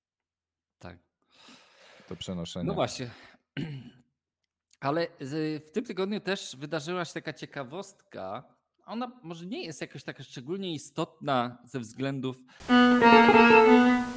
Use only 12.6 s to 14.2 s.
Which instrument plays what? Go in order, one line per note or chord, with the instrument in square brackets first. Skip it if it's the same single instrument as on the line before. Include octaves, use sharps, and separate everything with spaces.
[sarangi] B3
[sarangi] A#3 [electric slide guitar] A#4
[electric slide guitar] A4
G#4
[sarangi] A#3 [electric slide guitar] A4
[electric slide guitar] A4
[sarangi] B3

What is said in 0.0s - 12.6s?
Tak. To przenoszenie. No właśnie. Ale w tym tygodniu też wydarzyła się taka ciekawostka, ona może nie jest jakoś taka szczególnie istotna ze względów